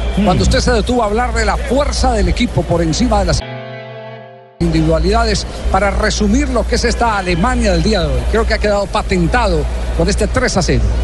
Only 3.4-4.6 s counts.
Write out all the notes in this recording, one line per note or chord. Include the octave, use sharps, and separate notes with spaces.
B2 A3 G4 C5 E5 F5 G#5